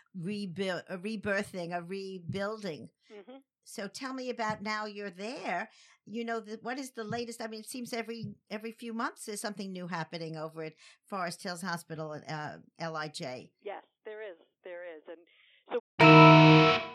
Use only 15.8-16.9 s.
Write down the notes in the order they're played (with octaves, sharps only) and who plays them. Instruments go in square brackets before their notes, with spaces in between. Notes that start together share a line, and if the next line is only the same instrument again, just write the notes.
[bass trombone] D#3 [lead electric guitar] A#3 F#4 [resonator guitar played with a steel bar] E4 [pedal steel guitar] A#4 E5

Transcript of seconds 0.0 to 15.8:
rebuild, a rebirthing, a rebuilding. Mm-hmm. So tell me about now you're there. You know the, what is the latest? I mean, it seems every every few months there's something new happening over at Forest Hills Hospital at uh, LIJ. Yes, there is, there is, and so